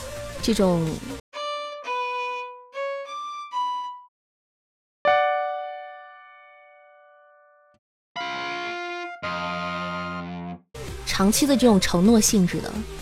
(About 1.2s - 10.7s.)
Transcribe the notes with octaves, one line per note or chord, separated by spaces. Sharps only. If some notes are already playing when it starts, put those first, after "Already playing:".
D5
B4
C#5
D6
B5
D5 F#5
F4 F5 B5
F2 D#5 C6 F6